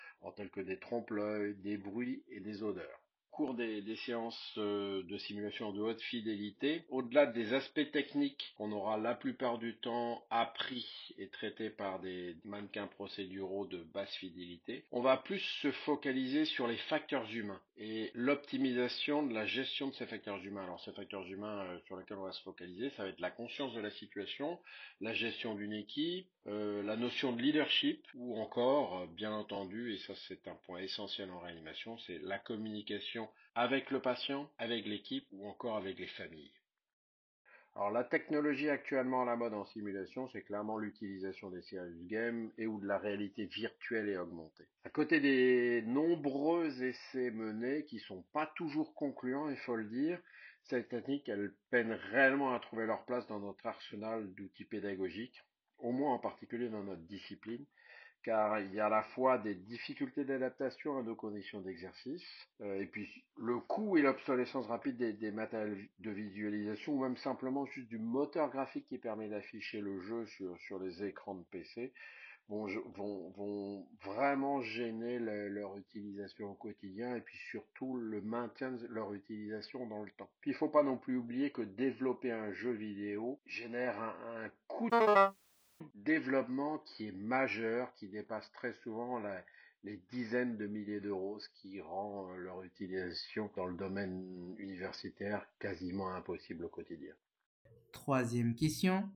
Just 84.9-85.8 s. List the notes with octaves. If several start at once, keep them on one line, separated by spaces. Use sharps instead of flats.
A#3
A3
G#3
G3